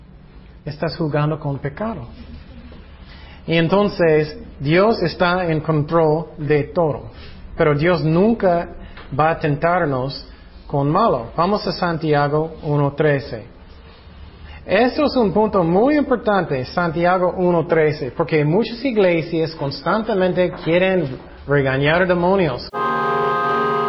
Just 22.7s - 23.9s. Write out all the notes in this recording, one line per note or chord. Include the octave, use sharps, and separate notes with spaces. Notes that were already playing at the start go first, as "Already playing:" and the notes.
D#2 C#3 F3 A#3 G#4 C5
D#2 C#3 F3 A#3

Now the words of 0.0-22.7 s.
estás jugando con pecado. Y entonces Dios está en control de todo. Pero Dios nunca va a tentarnos con malo. Vamos a Santiago 1.13. Eso es un punto muy importante, Santiago 1.13, porque muchas iglesias constantemente quieren regañar demonios